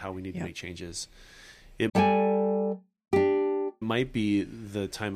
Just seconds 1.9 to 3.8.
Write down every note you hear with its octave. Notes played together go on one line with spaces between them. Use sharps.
G3 A4 D5 G5 G#5
D4 G4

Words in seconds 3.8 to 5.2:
might be the time